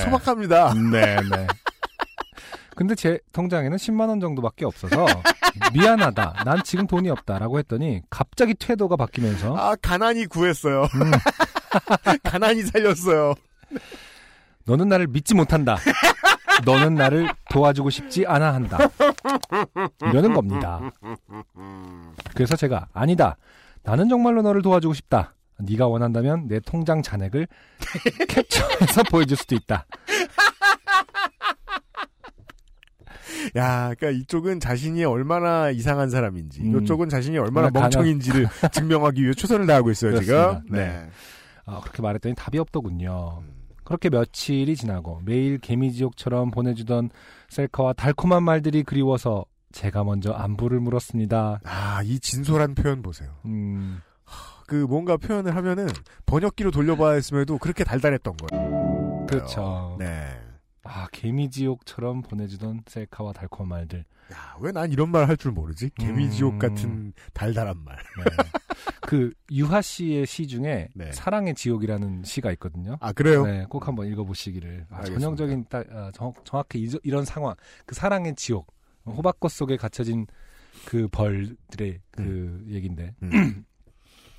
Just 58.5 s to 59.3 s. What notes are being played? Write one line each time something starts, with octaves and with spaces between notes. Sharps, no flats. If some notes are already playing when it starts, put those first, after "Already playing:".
Already playing: D2 D3 F#3 E5
D2 D3 F#3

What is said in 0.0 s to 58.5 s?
소박합니다. 네, 네. 근데 제 통장에는 10만 원 정도밖에 없어서 미안하다. 난 지금 돈이 없다라고 했더니 갑자기 태도가 바뀌면서 아 가난이 구했어요. 음. 가난이 살렸어요. 너는 나를 믿지 못한다. 너는 나를 도와주고 싶지 않아 한다. 이러는 겁니다. 그래서 제가 아니다. 나는 정말로 너를 도와주고 싶다. 네가 원한다면 내 통장 잔액을 캡처해서 보여줄 수도 있다. 야, 그러니까 이쪽은 자신이 얼마나 이상한 사람인지, 음. 이쪽은 자신이 얼마나 가난- 멍청인지를 증명하기 위해 최선을 다하고 있어요 그렇습니다. 지금. 네. 아, 그렇게 말했더니 답이 없더군요. 그렇게 며칠이 지나고 매일 개미지옥처럼 보내주던 셀카와 달콤한 말들이 그리워서 제가 먼저 안부를 물었습니다. 아, 이 진솔한 표현 보세요. 음, 그 뭔가 표현을 하면은 번역기로 돌려봐야 했음에도 그렇게 달달했던 거예요.